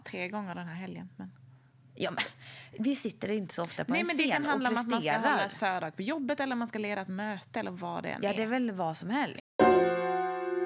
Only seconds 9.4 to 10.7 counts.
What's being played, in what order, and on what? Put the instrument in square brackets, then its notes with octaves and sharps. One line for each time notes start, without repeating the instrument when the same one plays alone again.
[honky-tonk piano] F3 F#4 C5